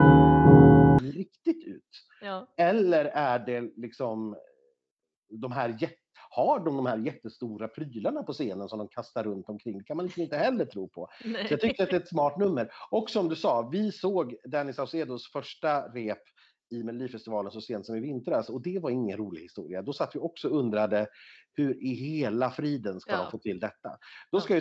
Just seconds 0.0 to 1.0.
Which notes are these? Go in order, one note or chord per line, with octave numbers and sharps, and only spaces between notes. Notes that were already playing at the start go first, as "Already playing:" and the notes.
Already playing: D#2 C#3 F#3 B4
D#2 C#3 F#3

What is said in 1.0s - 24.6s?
ju riktigt ut. Ja. Eller är det liksom de här jätte har de de här jättestora prylarna på scenen som de kastar runt omkring? Det kan man liksom inte heller tro på. Nej. Så jag tyckte att det är ett smart nummer. Och som du sa, vi såg Danny Saucedos första rep i Melodifestivalen så sent som i vintras och det var ingen rolig historia. Då satt vi också och undrade hur i hela friden ska ja. de få till detta? Då ska ju